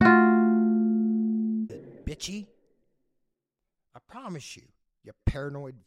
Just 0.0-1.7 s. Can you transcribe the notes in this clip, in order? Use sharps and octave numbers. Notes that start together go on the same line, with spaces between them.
A3 F4 F#4